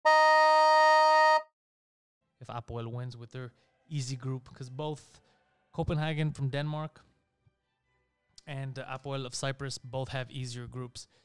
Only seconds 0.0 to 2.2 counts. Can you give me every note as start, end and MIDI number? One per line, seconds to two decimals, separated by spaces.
0.05 1.37 75
0.05 1.37 82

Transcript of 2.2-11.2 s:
if Apoel wins with their easy group because both Copenhagen from Denmark and uh, Apoel of Cyprus both have easier groups